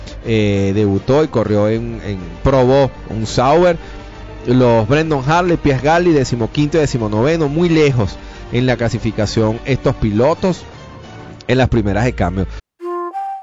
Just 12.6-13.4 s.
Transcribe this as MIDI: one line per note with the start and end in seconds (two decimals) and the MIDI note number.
12.81 13.11 65
13.12 13.34 79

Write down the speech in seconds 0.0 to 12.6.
eh, debutó y corrió en, probó un Sauber. Los Brendan Harley, Pies Galli, decimoquinto y decimonoveno, muy lejos en la clasificación estos pilotos en las primeras de cambio.